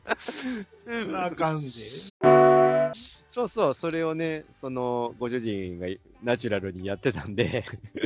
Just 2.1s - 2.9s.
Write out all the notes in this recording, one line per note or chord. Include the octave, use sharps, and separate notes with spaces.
D3 B3 F#4 E5